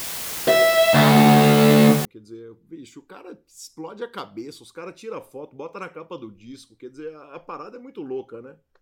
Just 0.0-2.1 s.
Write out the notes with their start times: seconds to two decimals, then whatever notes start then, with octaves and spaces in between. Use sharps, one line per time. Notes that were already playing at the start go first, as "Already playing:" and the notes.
0.48 E5
0.94 D2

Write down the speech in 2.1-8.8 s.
Quer dizer, bicho, o cara explode a cabeça, os caras tiram foto, bota na capa do disco. Quer dizer, a, a parada é muito louca, né?